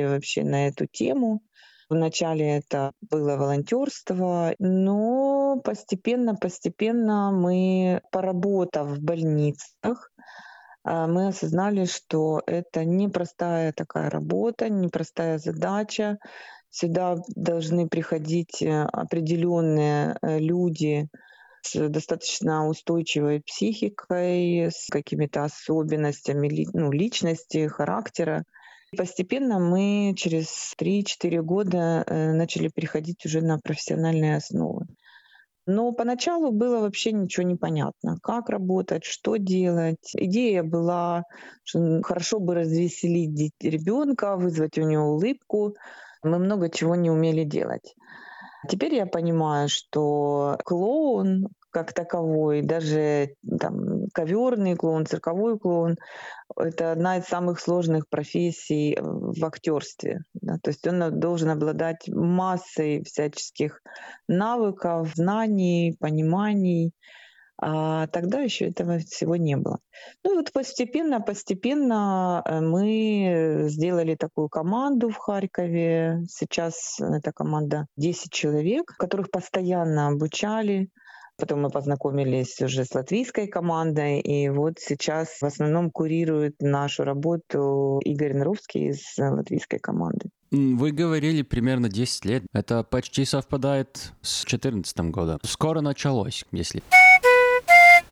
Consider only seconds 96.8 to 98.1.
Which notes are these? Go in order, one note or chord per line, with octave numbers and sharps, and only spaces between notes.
F#5
B4
F5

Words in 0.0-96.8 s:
вообще на эту тему. Вначале это было волонтерство, но постепенно, постепенно мы, поработав в больницах, мы осознали, что это непростая такая работа, непростая задача, Сюда должны приходить э, определенные э, люди с достаточно устойчивой психикой, с какими-то особенностями ну, личности, характера. Постепенно мы через 3-4 года э, начали приходить уже на профессиональные основы. Но поначалу было вообще ничего не понятно. Как работать, что делать. Идея была, что хорошо бы развеселить ребенка, вызвать у него улыбку, мы много чего не умели делать. Теперь я понимаю, что клоун как таковой, даже там, коверный клоун, цирковой клоун, это одна из самых сложных профессий в актерстве. Да? То есть он должен обладать массой всяческих навыков, знаний, пониманий, А тогда еще этого всего не было. Ну и вот постепенно, постепенно э, мы сделали такую команду в Харькове. Сейчас эта команда 10 человек, которых постоянно обучали. Потом мы познакомились уже с латвийской командой, и вот сейчас в основном курирует нашу работу Игорь Наровский из латвийской команды. Вы говорили примерно 10 лет. Это почти совпадает с 2014 годом. Скоро началось, если